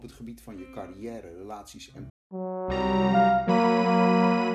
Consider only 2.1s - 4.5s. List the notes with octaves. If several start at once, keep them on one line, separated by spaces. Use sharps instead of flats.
F#3
C2 G3 A#5
F5
F#3 A#3 B5 D#7
A#3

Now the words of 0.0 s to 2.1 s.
het gebied van je carrière, relaties en